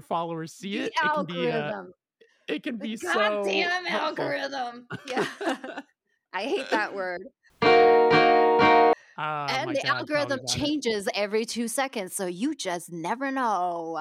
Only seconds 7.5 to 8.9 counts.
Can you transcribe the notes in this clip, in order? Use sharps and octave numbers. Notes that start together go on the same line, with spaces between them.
A#3 D#4 F#4 A#4
A#3 D#4 F#4 A#4
A#3 D#4 F#4 A#4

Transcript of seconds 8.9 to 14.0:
Oh, and the God, algorithm changes it. every two seconds, so you just never know.